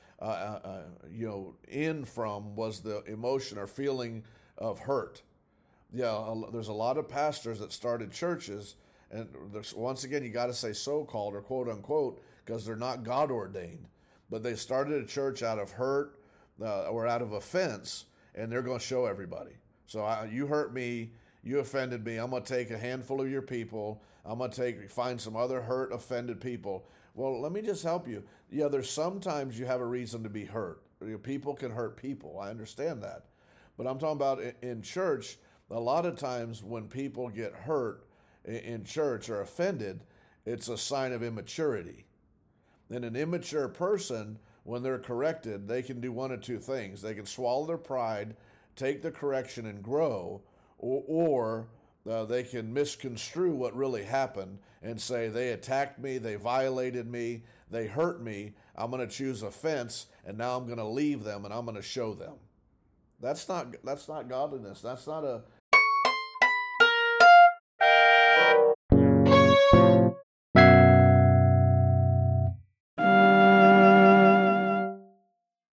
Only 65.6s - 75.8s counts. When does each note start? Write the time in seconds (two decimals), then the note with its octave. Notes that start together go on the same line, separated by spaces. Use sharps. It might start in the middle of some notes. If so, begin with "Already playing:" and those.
65.73 C#6
66.05 C6
66.42 B5
66.80 A#4
67.20 F5
67.81 A#4 D#5 F5 G5
68.36 D#3 F#3 G3 B4
68.92 F#2 A#2 C#3
69.29 C#5
69.73 A2 C3 F3
70.55 F#2 B2 E5 F#5 G#6 C7
73.01 G3 F5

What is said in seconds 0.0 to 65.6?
uh, uh, uh you know, in from was the emotion or feeling of hurt. Yeah, there's a lot of pastors that started churches, and once again, you got to say so-called or quote unquote because they're not God ordained, but they started a church out of hurt uh, or out of offense, and they're going to show everybody. So I, you hurt me, you offended me. I'm going to take a handful of your people. I'm going to take find some other hurt, offended people. Well, let me just help you. Yeah, there's sometimes you have a reason to be hurt. People can hurt people. I understand that. But I'm talking about in church, a lot of times when people get hurt in church or offended, it's a sign of immaturity. Then an immature person, when they're corrected, they can do one of two things. They can swallow their pride take the correction and grow, or, or uh, they can misconstrue what really happened and say they attacked me, they violated me, they hurt me. I'm going to choose offense, and now I'm going to leave them and I'm going to show them. That's not that's not godliness. That's not a